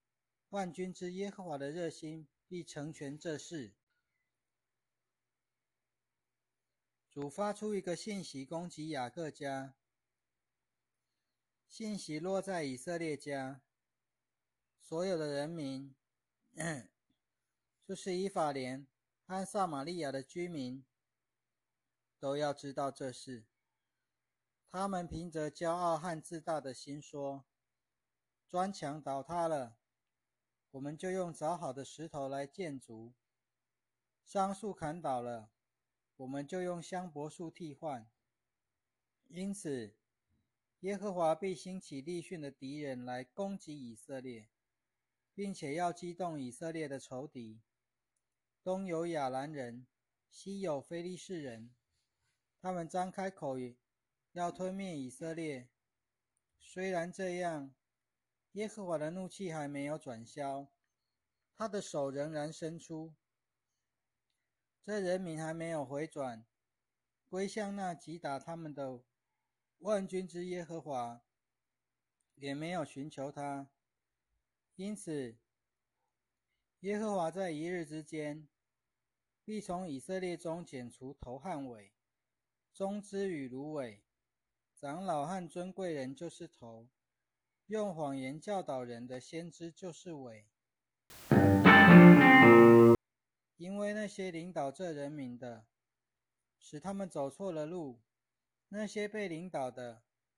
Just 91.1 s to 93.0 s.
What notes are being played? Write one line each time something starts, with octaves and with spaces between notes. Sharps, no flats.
C#2 G2
F#2 G#3 E4 F#4 G4 A4
F3 G3 A3 D4 F4
C#3 C4
A#2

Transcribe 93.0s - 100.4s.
因为那些领导这人民的。使他们走错了路，那些被领导的